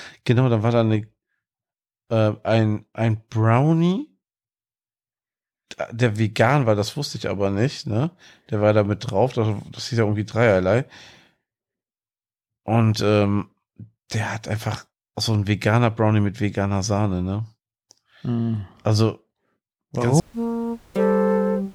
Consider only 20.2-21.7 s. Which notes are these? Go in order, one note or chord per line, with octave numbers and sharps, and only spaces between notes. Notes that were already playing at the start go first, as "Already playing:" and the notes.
A#3
G3 A4 C5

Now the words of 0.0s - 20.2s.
Genau, dann war da eine, äh, ein, ein Brownie, der vegan war, das wusste ich aber nicht, ne? Der war da mit drauf, das, das hieß ja irgendwie dreierlei. Und ähm, der hat einfach so ein veganer Brownie mit veganer Sahne, ne? Mhm. Also, Warum?